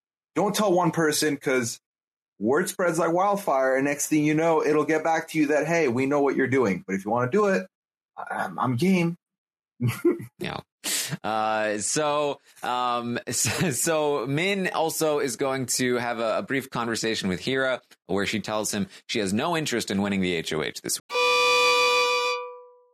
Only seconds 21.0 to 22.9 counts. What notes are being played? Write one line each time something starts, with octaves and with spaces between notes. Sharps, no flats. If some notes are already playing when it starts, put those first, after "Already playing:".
B4 D6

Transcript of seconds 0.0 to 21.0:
don't tell one person because word spreads like wildfire. And next thing you know, it'll get back to you that, hey, we know what you're doing. But if you want to do it, I'm, I'm game. yeah. Uh, so, um, so, so, Min also is going to have a, a, brief conversation with Hira where she tells him she has no interest in winning the HOH this